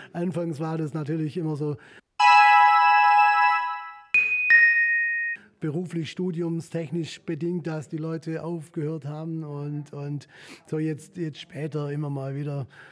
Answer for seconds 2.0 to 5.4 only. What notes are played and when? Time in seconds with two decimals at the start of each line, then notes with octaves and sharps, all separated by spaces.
2.19 G#5 B5 E6 E7
4.14 D#7
4.50 A#6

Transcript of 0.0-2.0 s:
Anfangs war das natürlich immer so